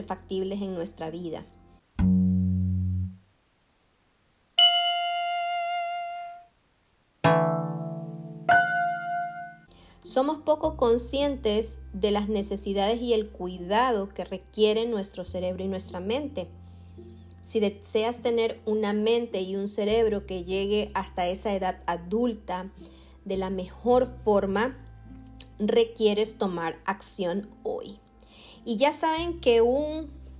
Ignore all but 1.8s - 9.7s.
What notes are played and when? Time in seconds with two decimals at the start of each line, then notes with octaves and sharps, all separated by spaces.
1.99 F#2
4.59 F5 F#7
7.24 D3 E3 A3
8.49 F5 F#6